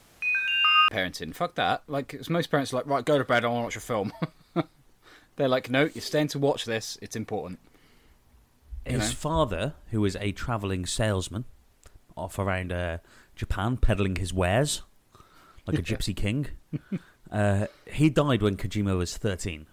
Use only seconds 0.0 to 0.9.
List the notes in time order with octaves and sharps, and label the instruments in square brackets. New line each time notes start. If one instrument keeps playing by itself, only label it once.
[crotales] D#7
G6
F7
D#6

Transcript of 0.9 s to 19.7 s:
parenting. Fuck that. Like most parents are like, right, go to bed. I want to watch a film. They're like, no, you're staying to watch this. It's important. His know. father, who was a travelling salesman off around uh, Japan, peddling his wares, like a gypsy king. Uh, he died when Kojima was 13.